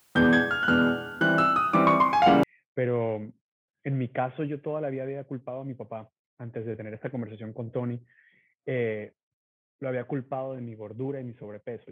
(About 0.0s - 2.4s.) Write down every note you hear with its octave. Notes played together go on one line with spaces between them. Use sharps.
E2 B2 G#3 B3 D4 G6
G#6
F6
F#6
E2 B2 G#3 B3 D4 F6
E3 G3 C4 F#6
E6
D#6
E3 G3 C4 D6
C#6
C6
G#5
F5
C#3 E3 G3 A#3 F#5